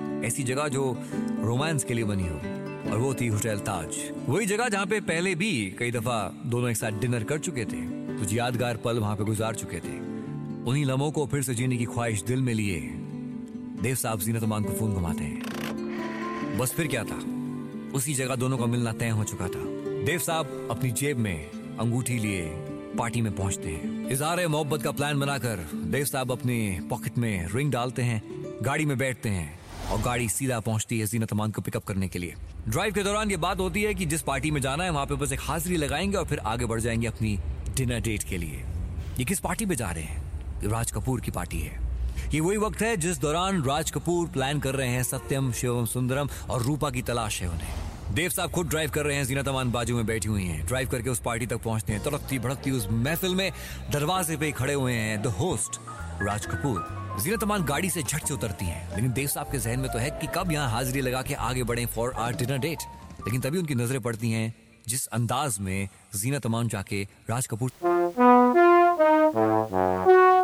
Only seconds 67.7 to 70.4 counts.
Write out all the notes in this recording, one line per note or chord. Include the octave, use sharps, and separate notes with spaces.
F3
B3
F4
D#4
A2
F#2
F#4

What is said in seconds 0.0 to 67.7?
ऐसी जगह जो रोमांस के लिए बनी हो, और वो थी होटल ताज। वही जगह जहाँ पे पहले भी कई दफ़ा दोनों एक साथ डिनर कर चुके थे, कुछ यादगार पल वहाँ पे गुजार चुके थे। उन्हीं लम्हों को फिर से जीने की ख्वाहिश दिल में लिए देव साहब जीनत अमान को फ़ोन घुमाते हैं। बस फिर क्या था? उसी जगह दोनों का मिलना तय हो चुका था। देव साहब अपनी जेब में अंगूठी लिए पार्टी में पहुँचते हैं। इजहार मोहब्बत का प्लान बनाकर देव साहब अपने पॉकेट में रिंग डालते हैं, गाड़ी में बैठते हैं और गाड़ी सीधा पहुँचती है जीनत अमान को पिकअप करने के लिए। ड्राइव के दौरान ये बात होती है कि जिस पार्टी में जाना है, वहाँ पे बस एक हाजिरी लगाएँगे और फिर आगे बढ़ जाएँगे अपनी डिनर डेट के लिए। ये किस पार्टी में जा रहे हैं? राज कपूर की पार्टी है। ये वही वक्त है जिस दौरान राज कपूर प्लान कर रहे हैं सत्यम, शिवम, सुंदरम और रूपा की तलाश है उन्हें। देव साहब खुद ड्राइव कर रहे हैं, जीना तमान बाजू में बैठी हुई हैं। ड्राइव करके उस पार्टी तक पहुँचते हैं। तड़कती भड़कती उस महफिल में दरवाजे पे खड़े हुए हैं द होस्ट राज कपूर। जीना तमान गाड़ी से झट से उतरती हैं। लेकिन देव साहब के जहन में तो है कि कब यहाँ हाजिरी लगा के आगे बढ़े फॉर आर डिनर डेट लेकिन तभी उनकी नज़रें पड़ती हैं, जिस अंदाज में जीना तमान जाके राज कपूर